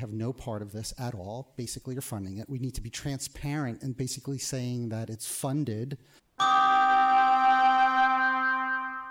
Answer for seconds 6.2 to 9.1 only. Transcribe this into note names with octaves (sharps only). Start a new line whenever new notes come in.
C4 G5 D6 D#6